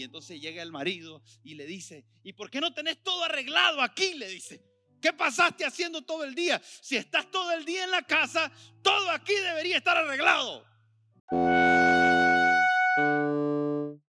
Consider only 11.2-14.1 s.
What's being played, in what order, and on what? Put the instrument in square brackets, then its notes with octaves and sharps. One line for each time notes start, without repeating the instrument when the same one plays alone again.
[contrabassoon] F2 [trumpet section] F#5
[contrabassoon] D3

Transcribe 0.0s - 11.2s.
entonces llega el marido y le dice, ¿y por qué no tenés todo arreglado aquí? Le dice. ¿Qué pasaste haciendo todo el día? Si estás todo el día en la casa, todo aquí debería estar arreglado.